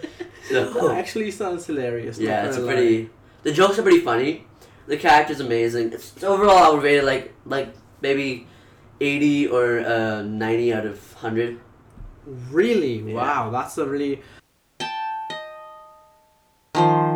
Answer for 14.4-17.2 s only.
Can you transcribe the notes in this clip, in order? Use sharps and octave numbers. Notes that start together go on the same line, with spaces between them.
G5 A5
D#5
D#3 F3 C5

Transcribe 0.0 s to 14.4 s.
That actually sounds hilarious. yeah, it's a gonna lie. pretty. The jokes are pretty funny. The character's amazing. It's overall I would rate it like like maybe eighty or uh, ninety out of hundred. Really? Yeah. Wow, that's a really